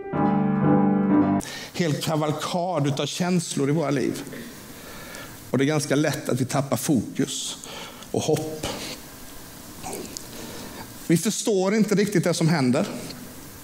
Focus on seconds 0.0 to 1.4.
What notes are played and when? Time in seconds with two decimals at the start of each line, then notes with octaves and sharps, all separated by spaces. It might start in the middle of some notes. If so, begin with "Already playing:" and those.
Already playing: G4
0.13 D2 D3 G3
0.61 D2 D3 G3 B4
1.10 G1 G2 G3